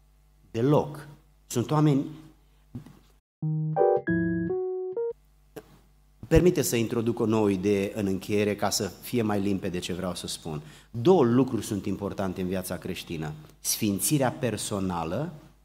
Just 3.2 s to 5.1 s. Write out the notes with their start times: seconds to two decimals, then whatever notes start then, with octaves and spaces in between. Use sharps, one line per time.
3.42 D#3
3.76 F#4 G#4 A#4 B4 D5 G5
4.07 D#2 G#2 F3 E4 G#6
4.50 F#4
4.97 A#4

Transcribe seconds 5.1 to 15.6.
Permite să introduc o nouă idee în încheiere ca să fie mai limpede ce vreau să spun. Două lucruri sunt importante în viața creștină. Sfințirea personală